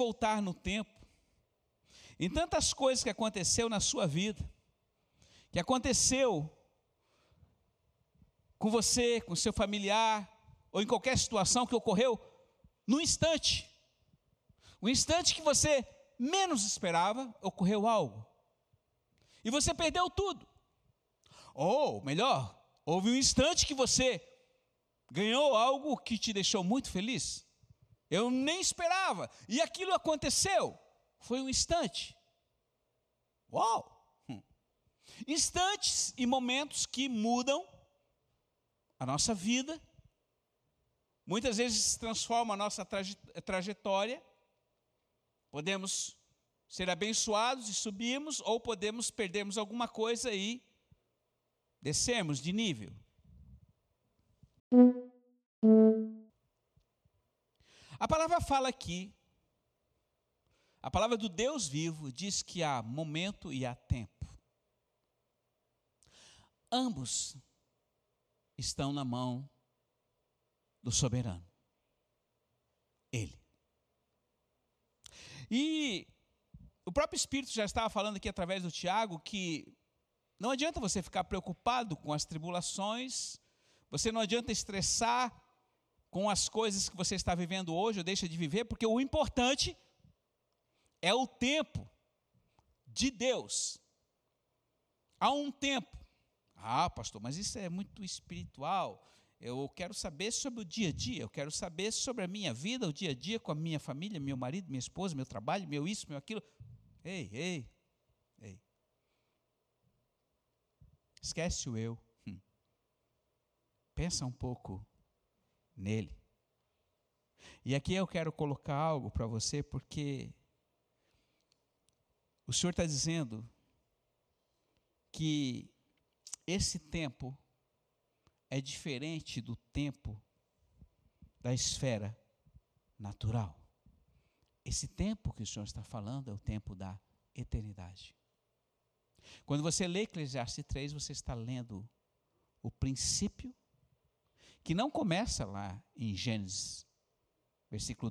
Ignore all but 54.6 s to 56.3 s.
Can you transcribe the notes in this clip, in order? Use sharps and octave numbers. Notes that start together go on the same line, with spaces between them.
B3
A3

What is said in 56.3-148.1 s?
A palavra fala aqui, a palavra do Deus vivo diz que há momento e há tempo. Ambos estão na mão do soberano. Ele. E o próprio Espírito já estava falando aqui através do Tiago que não adianta você ficar preocupado com as tribulações, você não adianta estressar com as coisas que você está vivendo hoje ou deixa de viver, porque o importante é o tempo de Deus. Há um tempo. Ah, pastor, mas isso é muito espiritual. Eu quero saber sobre o dia a dia, eu quero saber sobre a minha vida, o dia a dia com a minha família, meu marido, minha esposa, meu trabalho, meu isso, meu aquilo. Ei, ei, ei. Esquece o eu. Hum. Pensa um pouco nele. E aqui eu quero colocar algo para você, porque o Senhor está dizendo que esse tempo é diferente do tempo da esfera natural. Esse tempo que o Senhor está falando é o tempo da eternidade. Quando você lê Eclesiastes 3, você está lendo o princípio que não começa lá em Gênesis, versículo